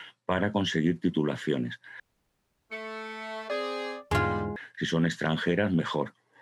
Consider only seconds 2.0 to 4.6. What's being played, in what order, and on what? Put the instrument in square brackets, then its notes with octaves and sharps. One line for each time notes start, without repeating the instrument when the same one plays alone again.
[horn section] A3 [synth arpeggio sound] C#7
[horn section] C4 G#4 [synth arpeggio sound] D5
[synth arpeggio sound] E2 G#2 D3 [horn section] G3 [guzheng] G#3 F4